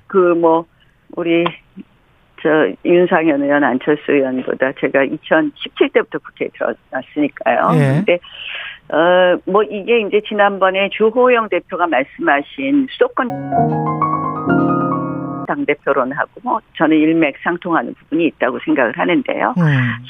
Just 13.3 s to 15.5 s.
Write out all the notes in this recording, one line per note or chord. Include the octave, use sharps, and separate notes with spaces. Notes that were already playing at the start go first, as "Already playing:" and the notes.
Already playing: C#3 C#5 F#5
F5
D#3 A#3 D#4 F#5
G#5
C6
C#6
C#6
C6
D#6
C#3 F3 A#3 D#4 F6
D#6
D#6
D#6
C#6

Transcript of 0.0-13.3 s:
그뭐 우리 저 윤상현 의원, 안철수 의원보다 제가 2017때부터 국회에 들어왔으니까요. 예. 근데 어, 뭐, 이게 이제 지난번에 주호영 대표가 말씀하신 수도권